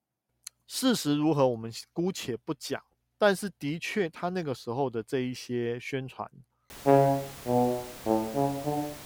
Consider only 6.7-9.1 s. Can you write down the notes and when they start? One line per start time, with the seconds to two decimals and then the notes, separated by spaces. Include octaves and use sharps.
6.86 C#3
7.47 B2
8.06 A2
8.35 C#3
8.65 D3